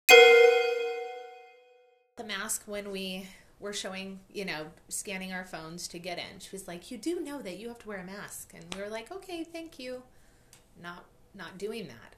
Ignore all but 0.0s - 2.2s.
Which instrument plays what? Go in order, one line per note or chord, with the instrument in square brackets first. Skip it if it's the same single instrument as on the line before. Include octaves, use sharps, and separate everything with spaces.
[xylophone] A#4 B4 F#5 C7 D#7